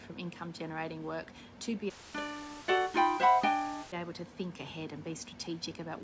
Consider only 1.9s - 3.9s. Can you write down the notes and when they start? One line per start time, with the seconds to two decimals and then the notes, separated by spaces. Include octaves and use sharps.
2.14 D4 D5
2.68 F#4 A4 D5 F#5
2.94 D#4 F4 G5 B5
3.20 C5 E5 F#5 B5
3.43 D4 D#5 G5 G#5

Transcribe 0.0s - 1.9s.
from income generating work to be